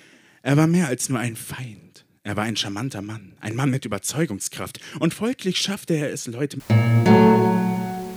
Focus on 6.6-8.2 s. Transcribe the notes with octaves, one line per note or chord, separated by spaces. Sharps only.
A#2
F#3 A3